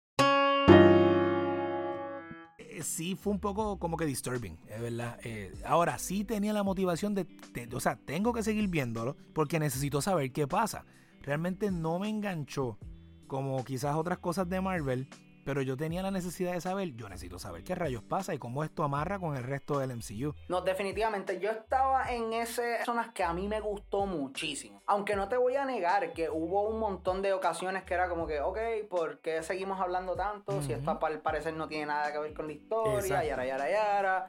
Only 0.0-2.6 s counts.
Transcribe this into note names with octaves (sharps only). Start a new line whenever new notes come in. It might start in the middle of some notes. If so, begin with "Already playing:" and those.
C#4
G2 E3 F4 D#5